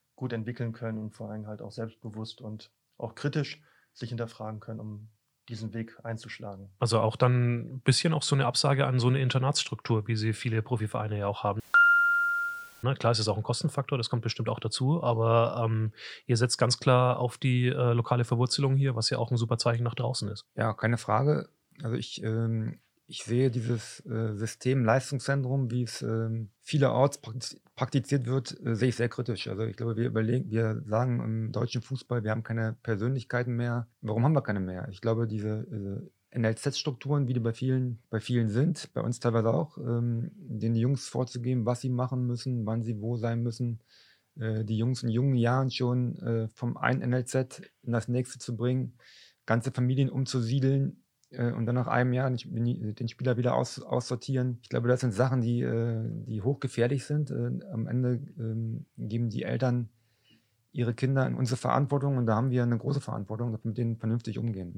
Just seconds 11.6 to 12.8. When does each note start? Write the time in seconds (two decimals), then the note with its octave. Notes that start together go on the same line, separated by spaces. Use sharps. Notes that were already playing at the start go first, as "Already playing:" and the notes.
11.74 F6